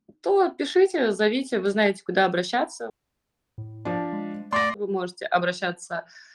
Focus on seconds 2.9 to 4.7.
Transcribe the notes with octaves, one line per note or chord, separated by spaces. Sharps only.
A2
F3 D4
G#3
A3 D5 C6 A#6